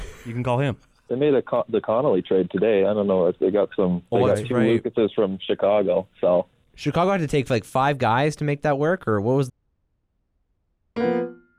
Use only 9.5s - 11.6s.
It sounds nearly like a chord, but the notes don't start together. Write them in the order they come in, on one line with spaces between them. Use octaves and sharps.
A#3 B3 F3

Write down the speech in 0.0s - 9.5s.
you can call him. They made a Con- the Connolly trade today. I don't know if they got some. Oh, they Oh, got that's two right. Lucases from Chicago. So Chicago had to take like five guys to make that work, or what was